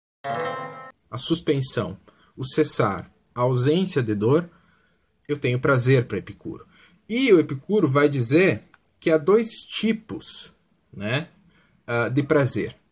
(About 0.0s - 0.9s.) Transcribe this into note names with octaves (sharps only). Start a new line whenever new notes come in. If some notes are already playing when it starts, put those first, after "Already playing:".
C#3
A#2
E3
D#3
C4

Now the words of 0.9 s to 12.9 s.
a suspensão, o cessar, a ausência de dor, eu tenho prazer para Epicuro. E o Epicuro vai dizer que há dois tipos né, uh, de prazer.